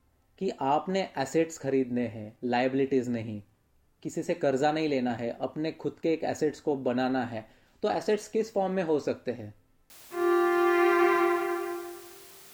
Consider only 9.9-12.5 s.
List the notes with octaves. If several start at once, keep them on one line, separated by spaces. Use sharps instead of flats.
F4 G4